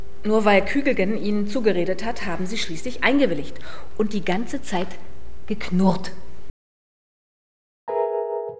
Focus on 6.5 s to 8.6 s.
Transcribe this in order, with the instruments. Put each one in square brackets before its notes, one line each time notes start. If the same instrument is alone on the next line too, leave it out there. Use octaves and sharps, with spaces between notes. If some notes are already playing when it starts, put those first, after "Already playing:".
[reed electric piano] G#4 A#4 B4 E5 G#5 A#5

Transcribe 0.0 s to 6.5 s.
Nur weil Kügelgen Ihnen zugeredet hat, haben Sie schließlich eingewilligt und die ganze Zeit geknurrt.